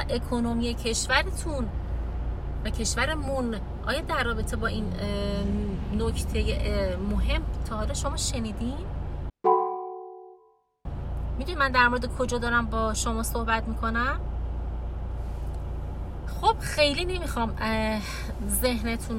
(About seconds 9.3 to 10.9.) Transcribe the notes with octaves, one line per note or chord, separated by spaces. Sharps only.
F#4 A4 F#5 G5 B5 C6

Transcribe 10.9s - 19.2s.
می‌دونی من در مورد کجا دارم با شما صحبت می‌کنم؟ خب خیلی نمی‌خوام ذهنتون